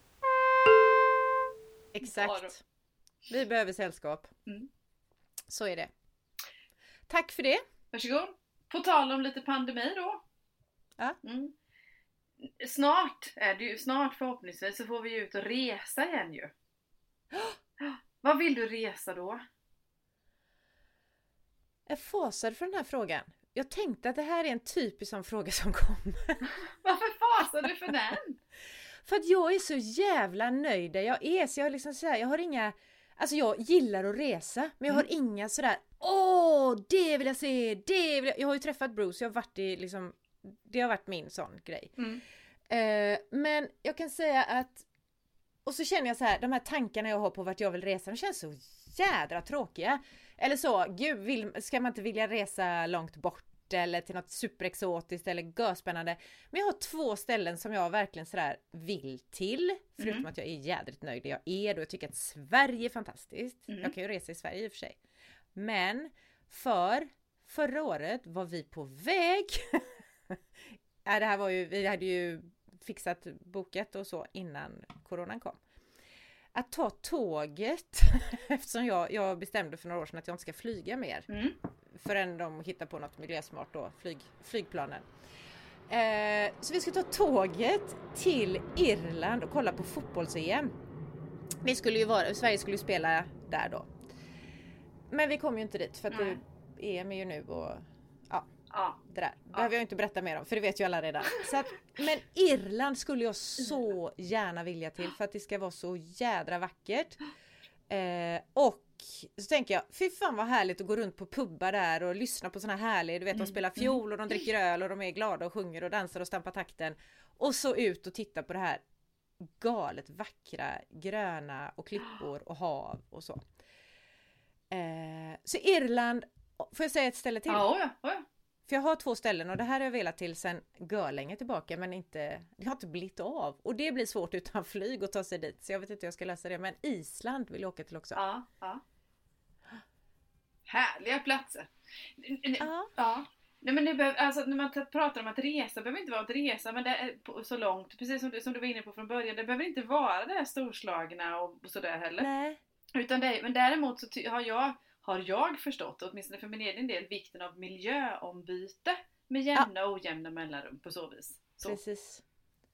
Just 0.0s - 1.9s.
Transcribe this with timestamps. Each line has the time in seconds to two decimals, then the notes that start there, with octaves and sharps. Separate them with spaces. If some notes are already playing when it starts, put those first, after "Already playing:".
0.24 C5
0.66 A4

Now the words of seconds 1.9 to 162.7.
Exakt. Vi behöver sällskap. Mm. Så är det. Tack för det. Varsågod. På tal om lite pandemi då. Ja. Mm. Snart, är det ju, snart förhoppningsvis så får vi ut och resa igen ju. Vad vill du resa då? Jag fasade för den här frågan. Jag tänkte att det här är en typisk sån fråga som kommer. Varför fasar du för den? För att jag är så jävla nöjd där jag är. Så jag, liksom så här, jag har inga... Alltså jag gillar att resa, men jag har inga sådär Åh, det vill jag se, det vill jag... Jag har ju träffat Bruce, jag har varit i liksom... Det har varit min sån grej. Mm. Eh, men jag kan säga att... Och så känner jag så här, de här tankarna jag har på vart jag vill resa, de känns så jädra tråkiga. Eller så, gud, vill, ska man inte vilja resa långt bort eller till något superexotiskt eller görspännande. Men jag har två ställen som jag verkligen sådär vill till. Förutom Mm. att jag är jädrigt nöjd där jag är då. Jag tycker att Sverige är fantastiskt. Mm. Jag kan ju resa i Sverige i och för sig. Men för förra året var vi på väg. ja, det här var ju, vi hade ju fixat boket och så innan coronan kom. Att ta tåget, eftersom jag, jag bestämde för några år sedan att jag inte ska flyga mer Mm. Förrän de hittar på något miljösmart då, flyg, flygplanen. Eh, så vi ska ta tåget till Irland och kolla på fotbolls-EM. Vi skulle ju vara, Sverige skulle ju spela där då. Men vi kom ju inte dit för att det, EM är ju nu och ja, Ja. det där behöver jag inte berätta mer om för det vet ju alla redan. Att, men Irland skulle jag så gärna vilja till för att det ska vara så jädra vackert. Eh, och så tänker jag, fy fan vad härligt att gå runt på pubbar där och lyssna på såna här härliga, du vet de Mm, spelar fiol och de dricker öl och de är glada och sjunger och dansar och stampar takten. Och så ut och titta på det här galet vackra gröna och klippor och hav och så. Eh, så Irland, får jag säga ett ställe till? Ja, oj, oj. För jag har två ställen och det här har jag velat till sen görlänge tillbaka men inte, det har inte blivit av. Och det blir svårt utan flyg att ta sig dit så jag vet inte hur jag ska lösa det. Men Island vill jag åka till också. Ja, ja. Härliga platser. Ja. Ja. Nej, men behöver, alltså, när man pratar om att resa, behöver inte vara att resa men det är så långt, precis som du, som du var inne på från början, det behöver inte vara det här storslagna och, sådär heller. Nej. Utan det, men däremot så har, jag, har jag förstått, åtminstone för min egen del, vikten av miljöombyte med jämna och ojämna mellanrum på så vis. Så, Precis.